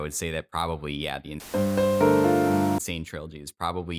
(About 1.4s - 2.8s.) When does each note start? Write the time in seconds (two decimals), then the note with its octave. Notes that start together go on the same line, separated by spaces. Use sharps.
1.54 G2 C5
1.77 C5
2.01 D3 A3 A#4
2.24 F4
2.47 G2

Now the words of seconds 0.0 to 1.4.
would say that probably, yeah, the N.